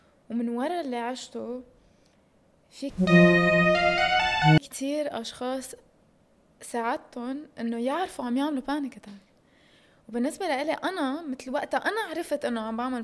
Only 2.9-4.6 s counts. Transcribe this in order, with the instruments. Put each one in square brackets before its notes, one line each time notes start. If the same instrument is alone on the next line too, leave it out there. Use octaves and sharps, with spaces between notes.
[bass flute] F#3
[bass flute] F3 [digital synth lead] D#5
[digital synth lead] F5
F#5
A5
[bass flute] D#3 [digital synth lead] F#5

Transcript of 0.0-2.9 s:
ومن ورا اللي عشته في